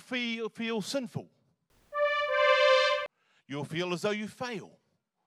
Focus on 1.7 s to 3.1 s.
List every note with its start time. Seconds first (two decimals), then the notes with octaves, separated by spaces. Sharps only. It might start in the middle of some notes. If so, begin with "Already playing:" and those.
1.92 D5
2.28 C5 D5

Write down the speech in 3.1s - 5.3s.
You'll feel as though you fail,